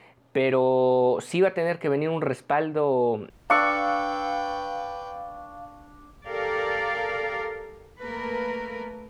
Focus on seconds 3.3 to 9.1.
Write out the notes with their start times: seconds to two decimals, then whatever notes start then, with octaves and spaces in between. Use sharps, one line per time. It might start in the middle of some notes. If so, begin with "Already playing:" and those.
3.50 D4 B4 F5 G5 C#6 E6
6.27 G4 A4 A#4 D5 F5
8.01 A3 A#3 A#4 B4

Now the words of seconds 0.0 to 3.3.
Pero sí va a tener que venir un respaldo